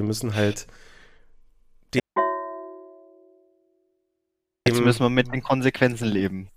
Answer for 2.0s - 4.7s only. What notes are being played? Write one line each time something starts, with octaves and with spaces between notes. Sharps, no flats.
E4 F#4 C#5 E5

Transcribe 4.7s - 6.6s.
Jetzt müssen wir mit den Konsequenzen leben.